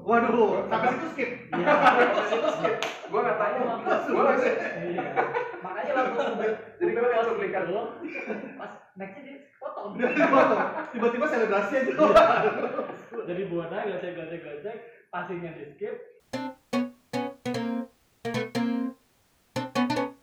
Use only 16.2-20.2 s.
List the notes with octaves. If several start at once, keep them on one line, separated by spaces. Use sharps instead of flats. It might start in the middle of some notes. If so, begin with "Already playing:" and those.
C4 D4
B3 C#4
B3 C#4
B3
A#3 C4
A#3
A3 B3
A#3 C4
C4 D4
B3 C#4
D4
B3 C#4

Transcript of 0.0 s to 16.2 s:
Waduh, sampai situ skip. Iya. gue nggak tahu gue langsung Iya. Makanya langsung Jadi gua lihat cuplikan. dulu. Pas nextnya dia potong. Tiba-tiba selebrasi aja. Jadi buat aja gocek gocek gocek, passingnya di skip,